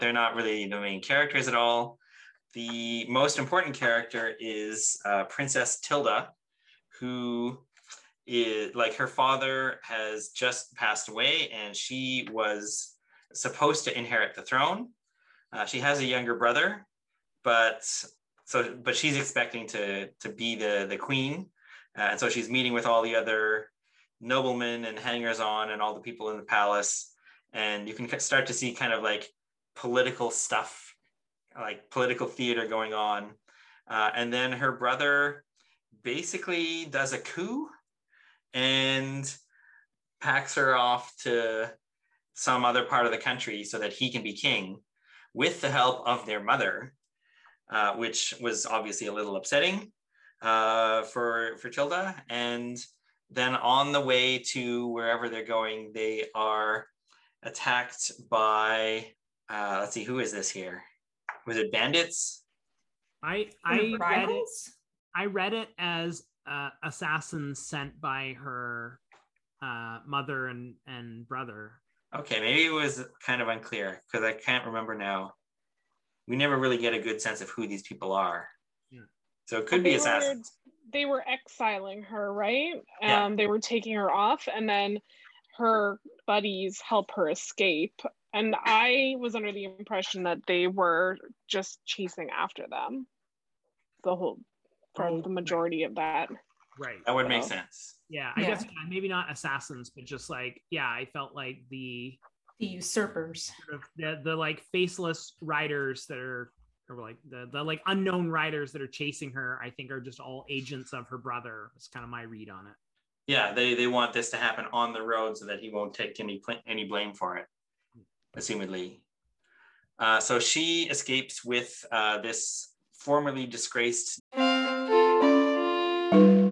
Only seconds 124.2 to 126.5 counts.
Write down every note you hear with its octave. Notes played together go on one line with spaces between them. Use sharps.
C4 F5
F4 A4
C#4 D5
F4
G3 D#4 B4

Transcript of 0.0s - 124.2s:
they're not really the main characters at all. The most important character is uh, Princess Tilda, who is like her father has just passed away and she was supposed to inherit the throne. Uh, she has a younger brother, but so but she's expecting to to be the the queen, uh, and so she's meeting with all the other noblemen and hangers on and all the people in the palace, and you can start to see kind of like political stuff, like political theater going on, uh, and then her brother basically does a coup and packs her off to some other part of the country so that he can be king with the help of their mother, uh, which was obviously a little upsetting uh, for, for Tilda. And then on the way to wherever they're going, they are attacked by, uh, let's see, who is this here? Was it bandits? I I read it. I read it as uh, assassins sent by her uh, mother and and brother. Okay, maybe it was kind of unclear because I can't remember now. We never really get a good sense of who these people are. Yeah. So it could be assassins. Were, they were exiling her, right? Yeah. Um, they were taking her off, and then her buddies help her escape. And I was under the impression that they were just chasing after them the whole for oh, the majority of that. Right. That would so. make sense. Yeah, I yeah. guess maybe not assassins, but just like yeah, I felt like the the usurpers, sort of the the like faceless riders that are or like the the like unknown riders that are chasing her. I think are just all agents of her brother. It's kind of my read on it. Yeah, they they want this to happen on the road so that he won't take any any blame for it, assumedly. Uh, so she escapes with uh, this formerly disgraced